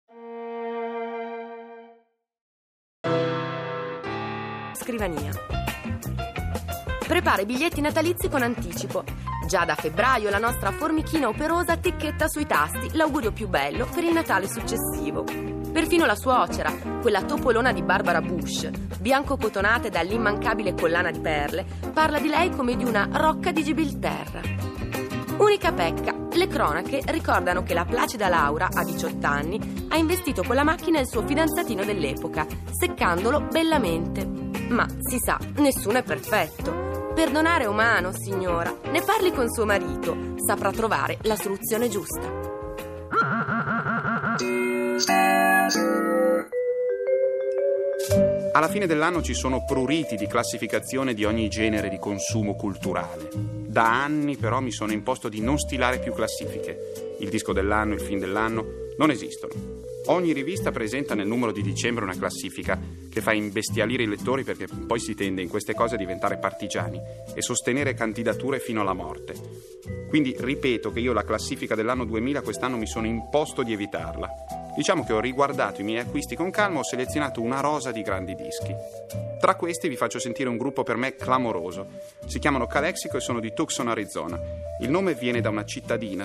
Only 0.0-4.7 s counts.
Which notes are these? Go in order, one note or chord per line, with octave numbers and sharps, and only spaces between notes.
A#3 G5
G#2 C3 E3 B4 E5
D2 A2 G4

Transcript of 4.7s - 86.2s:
scrivania. Prepara i biglietti natalizi con anticipo. Già da febbraio la nostra formichina operosa ticchetta sui tasti l'augurio più bello per il Natale successivo. Perfino la suocera, quella topolona di Barbara Bush, bianco cotonata dall'immancabile collana di perle, parla di lei come di una rocca di Gibilterra. Unica pecca, le cronache ricordano che la placida Laura, a 18 anni, ha investito con la macchina il suo fidanzatino dell'epoca, seccandolo bellamente. Ma si sa, nessuno è perfetto. Perdonare è umano, signora. Ne parli con suo marito. Saprà trovare la soluzione giusta. Alla fine dell'anno ci sono pruriti di classificazione di ogni genere di consumo culturale. Da anni però mi sono imposto di non stilare più classifiche. Il disco dell'anno, il film dell'anno non esistono. Ogni rivista presenta nel numero di dicembre una classifica che fa imbestialire i lettori perché poi si tende in queste cose a diventare partigiani e sostenere candidature fino alla morte. Quindi ripeto che io la classifica dell'anno 2000 quest'anno mi sono imposto di evitarla. Diciamo che ho riguardato i miei acquisti con calma e ho selezionato una rosa di grandi dischi. Tra questi vi faccio sentire un gruppo per me clamoroso. Si chiamano Calexico e sono di Tucson, Arizona. Il nome viene da una cittadina